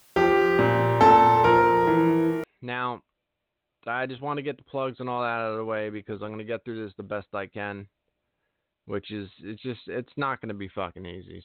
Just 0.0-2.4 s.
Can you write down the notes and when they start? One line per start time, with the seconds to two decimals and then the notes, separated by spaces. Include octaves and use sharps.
0.16 F3 G4
0.59 A#2
1.01 A#2 A4
1.44 F3 A#4
1.87 E3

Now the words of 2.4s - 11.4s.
Now, I just want to get the plugs and all that out of the way because I'm going to get through this the best I can, which is it's just it's not going to be fucking easy.